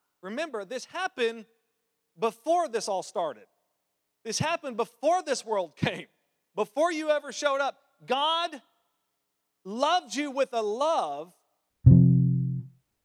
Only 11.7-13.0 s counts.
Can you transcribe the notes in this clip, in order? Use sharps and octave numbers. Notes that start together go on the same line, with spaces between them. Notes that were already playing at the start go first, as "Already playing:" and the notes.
C3 F3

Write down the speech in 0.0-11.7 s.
Remember, this happened before this all started. This happened before this world came, before you ever showed up. God loved you with a love